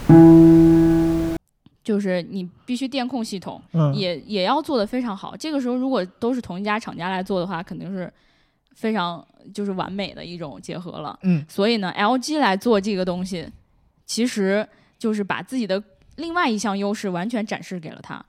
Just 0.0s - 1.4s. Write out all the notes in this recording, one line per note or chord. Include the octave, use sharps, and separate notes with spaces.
E3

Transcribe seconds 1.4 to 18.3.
就是你必须电控系统嗯也也要做的非常好。这个时候如果都是同一家厂家来做的话，肯定是非常就是完美的一种结合了。嗯所以呢，LG 来做这个东西，其实就是把自己的另外一项优势完全展示给了它。